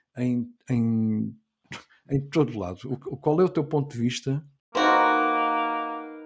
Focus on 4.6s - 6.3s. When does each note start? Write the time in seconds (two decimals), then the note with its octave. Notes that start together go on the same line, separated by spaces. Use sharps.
4.75 A#3 C4 D#4 F#4 A#4 B4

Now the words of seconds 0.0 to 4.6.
em, em, em todo lado. O, qual é o teu ponto de vista